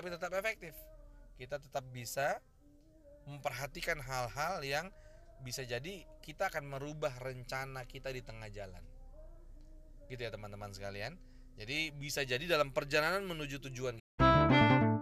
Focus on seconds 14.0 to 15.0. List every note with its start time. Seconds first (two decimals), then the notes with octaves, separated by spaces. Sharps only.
14.20 C2 C3 E4
14.34 D2 D3
14.50 C3 C4 D4
14.61 A2 A3
14.70 C3 C4
14.80 A2 A3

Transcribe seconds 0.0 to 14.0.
tapi tetap efektif. Kita tetap bisa memperhatikan hal-hal yang bisa jadi kita akan merubah rencana kita di tengah jalan. Gitu ya teman-teman sekalian. Jadi bisa jadi dalam perjalanan menuju tujuan